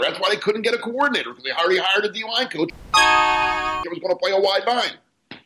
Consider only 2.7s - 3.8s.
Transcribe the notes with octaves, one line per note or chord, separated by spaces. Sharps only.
D#4 F#4 A5 C#6 D#6 G#6 G7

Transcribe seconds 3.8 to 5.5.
that was going to play a wide nine.